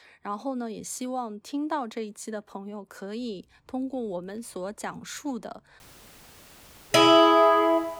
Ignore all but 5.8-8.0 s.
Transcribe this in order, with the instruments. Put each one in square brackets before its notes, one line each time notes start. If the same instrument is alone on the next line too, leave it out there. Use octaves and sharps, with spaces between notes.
[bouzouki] E4 [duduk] G#4